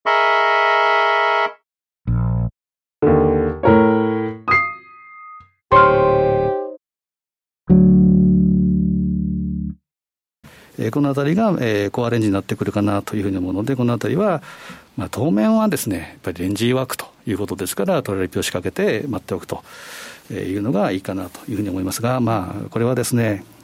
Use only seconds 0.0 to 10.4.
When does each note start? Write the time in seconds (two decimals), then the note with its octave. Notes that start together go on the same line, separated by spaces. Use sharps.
0.06 G#4 A#4 D#5 E5 B5 C#6
2.07 A#1
3.02 D#2 D3
3.63 A2 A#4 C#5
4.48 D#6 C7
5.72 D1 A#2 D#4 G4 C5 C#5 C6 F6
7.69 D2 F#3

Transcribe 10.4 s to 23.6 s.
えー、このあたりが、えー、コアレンジになってくるかなというふうに思うので、このあたりは、まあ、当面はですね、やっぱりレンジワークということですから、トラリピを仕掛けて待っておくというのがいいかなというふうに思いますが、まあ、これはですね、